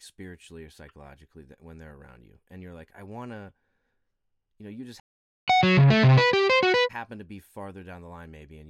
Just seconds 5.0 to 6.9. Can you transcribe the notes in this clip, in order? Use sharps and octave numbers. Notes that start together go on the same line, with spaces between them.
F#5
F#3
C#3
A3
C3
B4
G4
C5
F#4
B4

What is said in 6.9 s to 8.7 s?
happen to be farther down the line maybe and